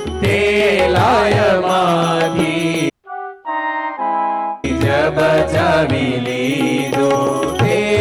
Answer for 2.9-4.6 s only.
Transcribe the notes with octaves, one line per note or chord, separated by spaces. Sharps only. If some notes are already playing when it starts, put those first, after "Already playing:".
G4 F#5
D4 D#4 E5 G5 A#5 C6
G#3 C4 E4 C5 G#5 B5